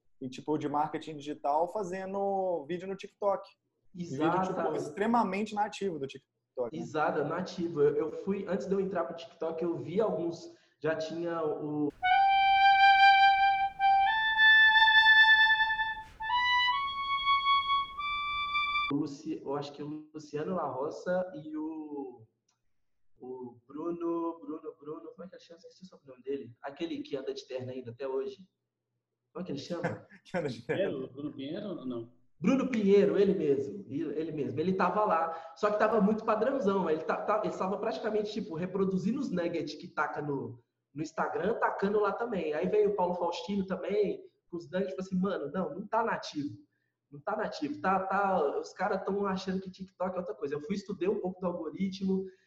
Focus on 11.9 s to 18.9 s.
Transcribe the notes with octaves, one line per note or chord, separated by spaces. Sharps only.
F#5
G5
G5
A5
A5
A5
B5
C#6
D6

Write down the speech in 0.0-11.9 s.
em tipo de marketing digital, fazendo vídeo no TikTok. Exato. Vídeo, tipo, extremamente nativo do TikTok. Né? Exato, nativo. Eu, eu, fui, antes de eu entrar pro TikTok, eu vi alguns, já tinha o